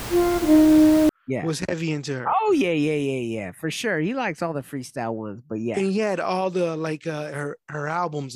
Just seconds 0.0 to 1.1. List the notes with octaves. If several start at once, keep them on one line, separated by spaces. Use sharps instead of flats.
F4
F4
D#4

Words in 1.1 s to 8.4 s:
Yeah. was heavy into her. Oh yeah, yeah, yeah, yeah, for sure. He likes all the freestyle ones, but yeah, And he had all the like uh her her albums.